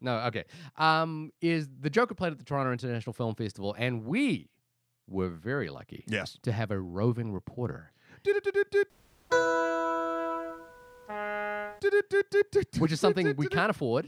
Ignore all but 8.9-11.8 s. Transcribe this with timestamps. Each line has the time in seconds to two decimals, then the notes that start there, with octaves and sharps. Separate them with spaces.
9.32 E4 B4
11.09 G#3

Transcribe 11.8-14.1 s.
which is something we can't afford.